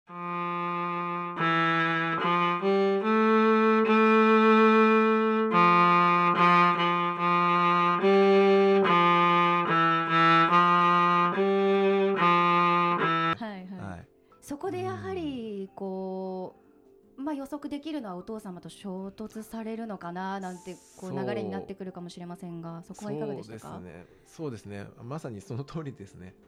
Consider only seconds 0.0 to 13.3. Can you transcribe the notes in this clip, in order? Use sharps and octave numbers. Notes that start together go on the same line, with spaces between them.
F3
E3
F3
G3
A3
A3
F3
F3
F3
F3
G3
F3
E3
E3
F3
G3
F3
E3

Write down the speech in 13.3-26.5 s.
ど。はいはい。はい。そこでやはりこう、まあ、予測できるのはお父様と衝突されるのかななんてこう流れになってくるかもしれませんがそこはいかがでしたか？そうですね。そうですね。まさにその通りですね。